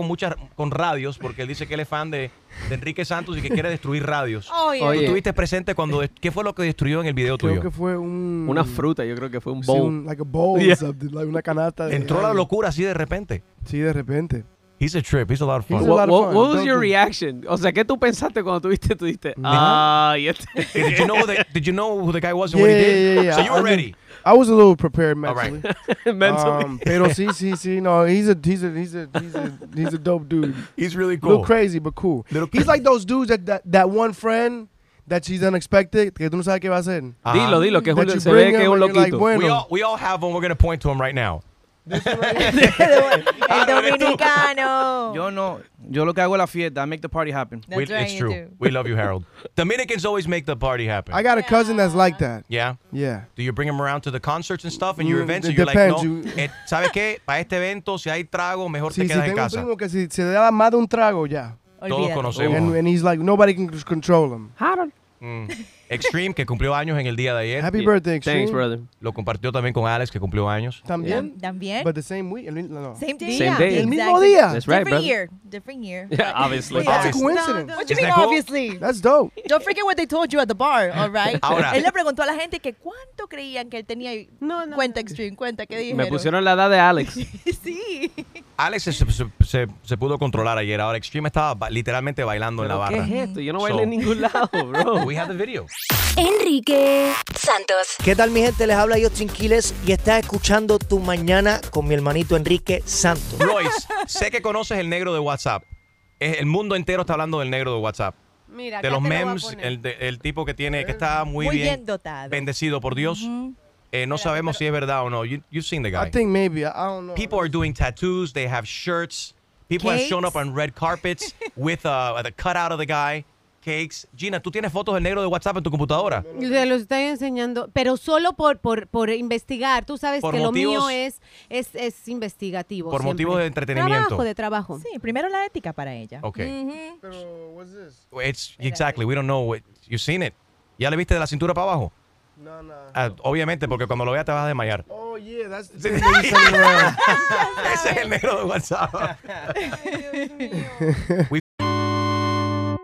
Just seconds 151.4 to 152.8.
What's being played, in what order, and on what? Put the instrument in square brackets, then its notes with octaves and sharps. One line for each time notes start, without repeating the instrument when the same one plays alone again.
[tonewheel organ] G#2 D4 [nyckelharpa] F#4 C6